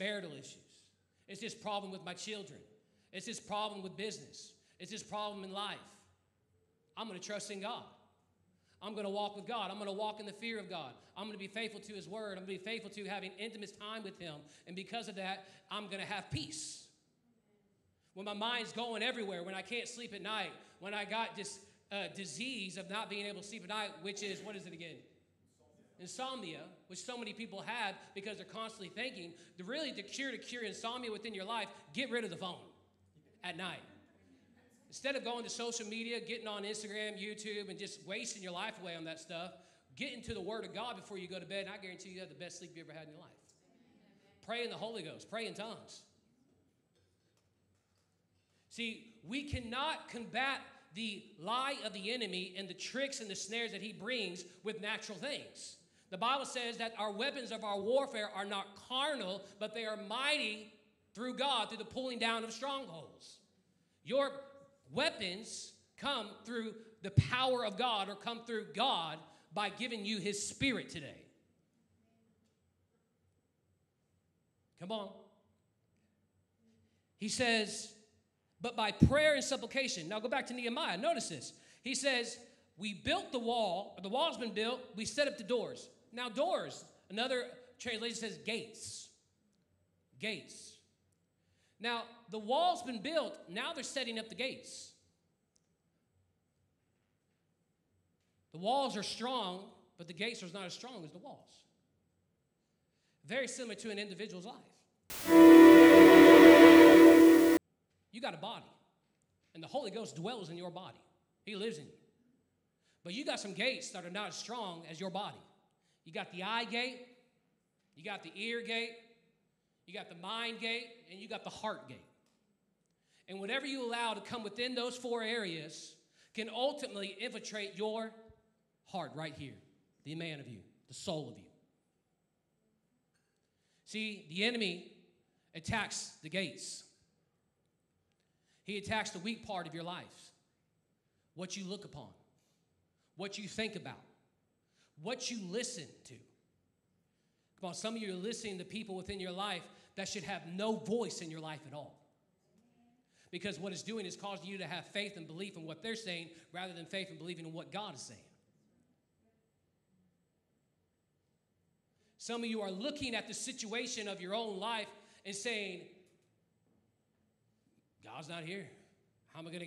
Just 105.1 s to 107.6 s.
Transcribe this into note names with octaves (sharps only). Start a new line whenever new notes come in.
D4 E4 F#4 A#4 B4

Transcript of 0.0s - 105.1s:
marital issues. It's this problem with my children. It's this problem with business. It's this problem in life. I'm going to trust in God. I'm going to walk with God. I'm going to walk in the fear of God. I'm going to be faithful to His Word. I'm going to be faithful to having intimate time with Him. And because of that, I'm going to have peace. When my mind's going everywhere, when I can't sleep at night, when I got this uh, disease of not being able to sleep at night, which is, what is it again? Insomnia, which so many people have because they're constantly thinking, the really the cure to cure insomnia within your life, get rid of the phone at night. Instead of going to social media, getting on Instagram, YouTube, and just wasting your life away on that stuff, get into the Word of God before you go to bed, and I guarantee you have the best sleep you ever had in your life. Pray in the Holy Ghost, pray in tongues. See, we cannot combat the lie of the enemy and the tricks and the snares that he brings with natural things. The Bible says that our weapons of our warfare are not carnal, but they are mighty through God through the pulling down of strongholds. Your weapons come through the power of God or come through God, by giving you his spirit today. Come on. He says, but by prayer and supplication. Now go back to Nehemiah. Notice this. He says, We built the wall, the wall's been built, we set up the doors. Now, doors, another translation says gates. Gates. Now, the wall's been built, now they're setting up the gates. The walls are strong, but the gates are not as strong as the walls. Very similar to an individual's life.